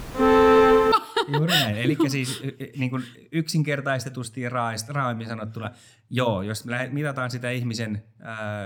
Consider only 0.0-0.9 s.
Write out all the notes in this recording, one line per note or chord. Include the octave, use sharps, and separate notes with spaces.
C4 A4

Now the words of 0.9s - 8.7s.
Ja, juuri näin. Eli siis niin kuin yksinkertaistetusti ja raaimmin sanottuna, joo, jos me mitataan sitä ihmisen ää,